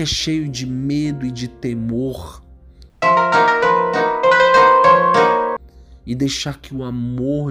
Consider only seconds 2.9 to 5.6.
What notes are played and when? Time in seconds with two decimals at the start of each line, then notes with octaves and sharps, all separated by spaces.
3.02 F3 E5
3.17 A#4
3.32 A#3 D#4 F#4 A#4
3.48 A#4
3.62 F3 B4
3.93 A#3 D#4 F#4
4.23 F3 C5
4.31 B4
4.40 C5
4.54 A#3 D#4 F#4 C5
4.84 F3 C#5
5.14 A#3 D#4 F#4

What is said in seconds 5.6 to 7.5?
e deixar que o amor